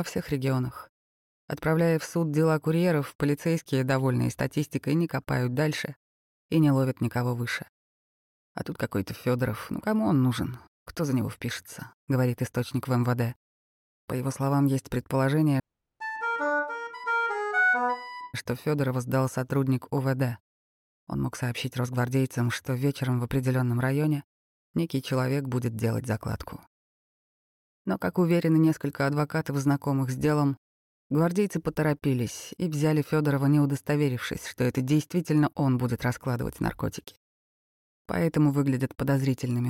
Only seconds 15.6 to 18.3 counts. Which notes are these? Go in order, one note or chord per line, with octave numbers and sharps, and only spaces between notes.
A5
A#4
D4
A#4
B5
A#4
G#4
F#5
B3
B5